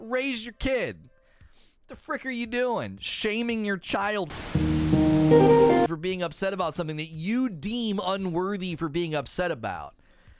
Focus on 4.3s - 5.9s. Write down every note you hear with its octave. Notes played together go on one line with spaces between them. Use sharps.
D#2
D#3
C4 A#4
G4
A#4
F4